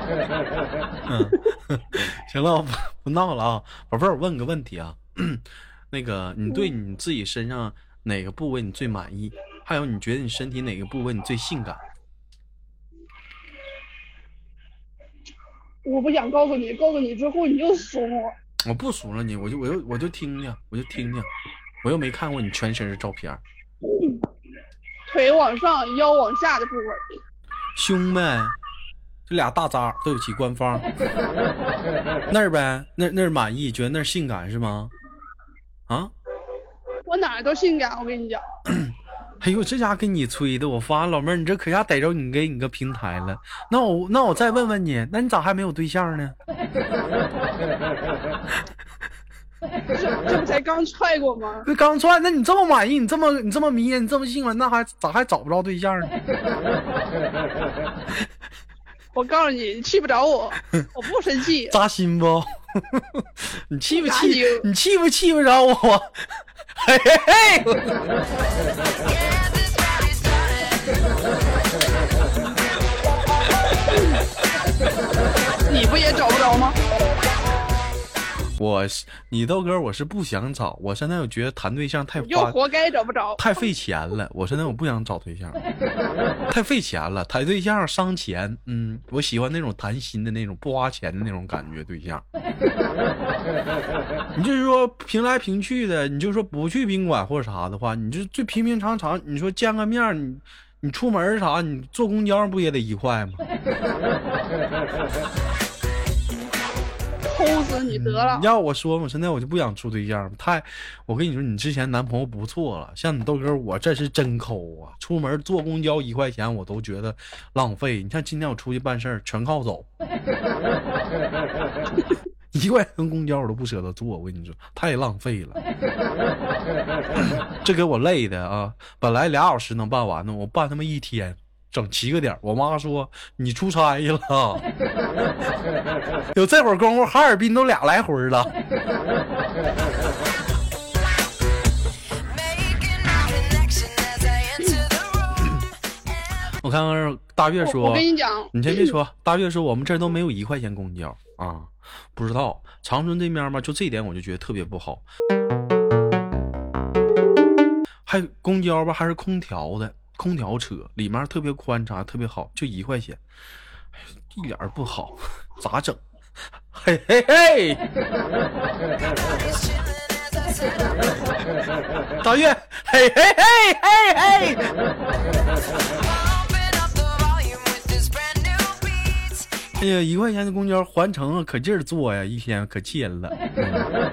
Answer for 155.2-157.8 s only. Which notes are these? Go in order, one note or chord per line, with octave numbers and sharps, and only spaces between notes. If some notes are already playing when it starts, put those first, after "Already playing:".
Already playing: A#4
G3
B2
F#3 A4
A#2
F#3
C2
C2
C2
F#3 A4
G#4
F#3
G4
D4 D#4
D4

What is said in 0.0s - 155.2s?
嗯，行了，不不闹了啊，宝贝儿，我问个问题啊，那个你对你自己身上哪个部位你最满意？还有你觉得你身体哪个部位你最性感？我不想告诉你，告诉你之后你就怂我。我不怂了你，我就我就我就听听，我就听听，我又没看过你全身的照片儿，腿往上，腰往下的部位，胸呗，这俩大渣，对不起，官方那儿呗，那那儿满意，觉得那儿性感是吗？啊？我哪儿都性感，我跟你讲。哎呦，这家给你吹的，我发现老妹儿，你这可下逮着你给你个平台了。那我那我再问问你，那你咋还没有对象呢？这这不才刚踹过吗？这刚踹，那你这么满意，你这么你这么迷人，你这么性感，那还咋还找不着对象呢？我告诉你，你气不着我，我不生气。扎心不？你气不气？你气不气不着我？嘿嘿嘿！你不也找不着吗？我是你豆哥，我是不想找，我现在我觉得谈对象太花又活该找不着。太费钱了，我现在我不想找对象，太费钱了，谈对象伤钱。嗯，我喜欢那种谈心的那种不花钱的那种感觉对象。你就是说平来平去的，你就说不去宾馆或者啥的话，你就最平平常常，你说见个面，你你出门儿啥，你坐公交不也得一块吗？抠死你得了你！要我说嘛，现在我就不想处对象，太，我跟你说，你之前男朋友不错了，像你豆哥，我这是真抠啊！出门坐公交一块钱我都觉得浪费。你看今天我出去办事儿全靠走，一块钱公交我都不舍得坐，我跟你说太浪费了，这给我累的啊！本来俩小时能办完呢，我办他妈一天。整七个点我妈说你出差去了，有这会儿功夫，哈尔滨都俩来回了。我看看大月说，我跟你讲，你先别说，大月说我们这都没有一块钱公交。啊，不知道。长春这边吧，就这一点我就觉得特别不好，